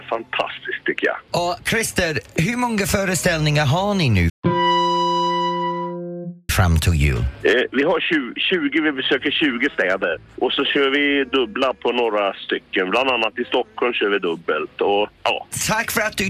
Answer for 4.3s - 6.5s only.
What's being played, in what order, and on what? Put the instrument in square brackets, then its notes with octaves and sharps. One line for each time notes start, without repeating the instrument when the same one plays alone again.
[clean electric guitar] F3 [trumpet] B5